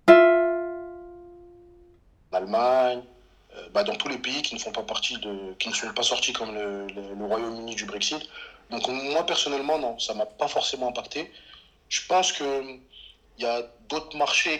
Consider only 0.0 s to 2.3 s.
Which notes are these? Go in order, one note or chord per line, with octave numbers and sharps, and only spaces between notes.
F4 E5